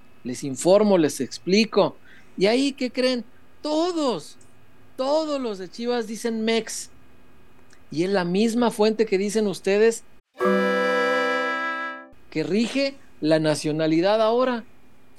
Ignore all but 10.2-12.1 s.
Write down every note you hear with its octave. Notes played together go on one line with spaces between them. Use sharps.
G3 C4 E4 F#4 B4 D5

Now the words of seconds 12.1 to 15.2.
que rige la nacionalidad ahora.